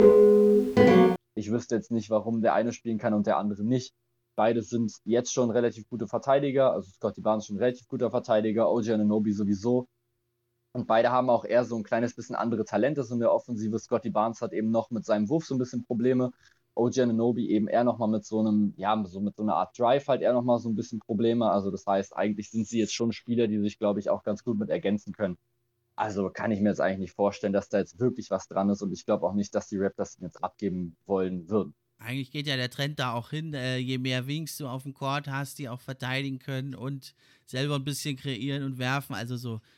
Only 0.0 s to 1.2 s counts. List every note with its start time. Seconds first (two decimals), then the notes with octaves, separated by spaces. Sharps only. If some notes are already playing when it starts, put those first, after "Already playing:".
Already playing: G#3 B3
0.77 B3
0.87 F#3 A#3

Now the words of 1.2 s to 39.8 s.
Ich wüsste jetzt nicht, warum der eine spielen kann und der andere nicht. Beide sind jetzt schon relativ gute Verteidiger, also Scotty Barnes schon ein relativ guter Verteidiger, OJ Ananobi sowieso. Und beide haben auch eher so ein kleines bisschen andere Talente so in der Offensive. Scotty Barnes hat eben noch mit seinem Wurf so ein bisschen Probleme. OG Ananobi eben eher nochmal mit so einem, ja, so mit so einer Art Drive halt eher nochmal so ein bisschen Probleme. Also das heißt, eigentlich sind sie jetzt schon Spieler, die sich, glaube ich, auch ganz gut mit ergänzen können. Also kann ich mir jetzt eigentlich nicht vorstellen, dass da jetzt wirklich was dran ist und ich glaube auch nicht, dass die Raptors ihn jetzt abgeben wollen würden. Eigentlich geht ja der Trend da auch hin, äh, je mehr Wings du auf dem Court hast, die auch verteidigen können und selber ein bisschen kreieren und werfen, also so